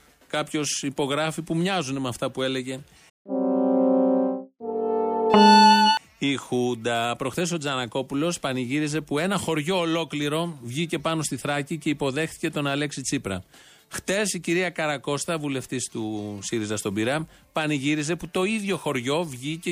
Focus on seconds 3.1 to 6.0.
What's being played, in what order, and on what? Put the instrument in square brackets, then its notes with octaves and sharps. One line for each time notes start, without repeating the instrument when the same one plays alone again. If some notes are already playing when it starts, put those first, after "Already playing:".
[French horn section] F#3 G3 C4
G2 A#3 A4
[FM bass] G#3 [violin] A5 F#6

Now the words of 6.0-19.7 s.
η Χούντα. Προχθές ο Τζανακόπουλος πανηγύριζε που ένα χωριό ολόκληρο βγήκε πάνω στη Θράκη και υποδέχτηκε τον Αλέξη Τσίπρα. Χτες η κυρία Καρακώστα, βουλευτής του ΣΥΡΙΖΑ στον Πειρά, πανηγύριζε που το ίδιο χωριό βγήκε